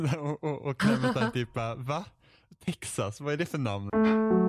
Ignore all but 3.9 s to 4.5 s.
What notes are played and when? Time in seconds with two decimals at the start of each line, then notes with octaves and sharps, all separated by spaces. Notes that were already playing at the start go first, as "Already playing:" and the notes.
3.93 A3
4.30 F#3